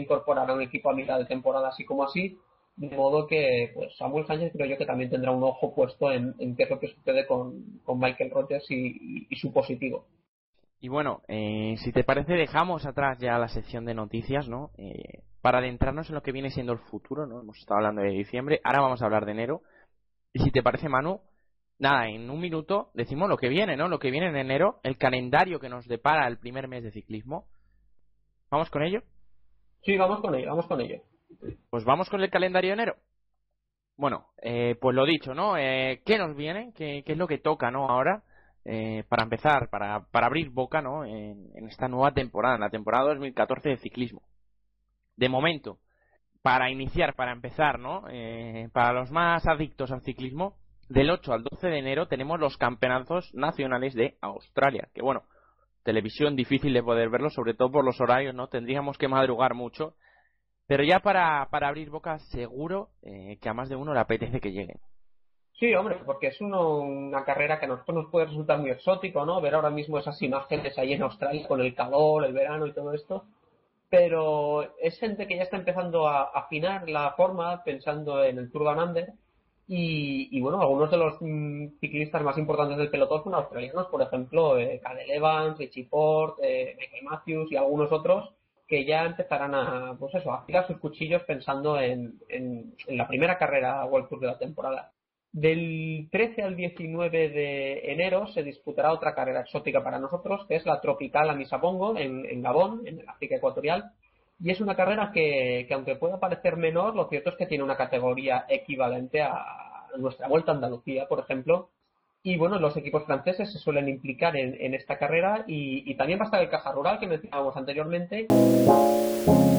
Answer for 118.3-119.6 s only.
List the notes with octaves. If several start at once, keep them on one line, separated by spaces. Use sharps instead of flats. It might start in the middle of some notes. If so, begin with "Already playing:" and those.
Already playing: B2 G#3 C4 E4
A3 D4 F4 G#4 C#5
F2 C#3 F3 G#3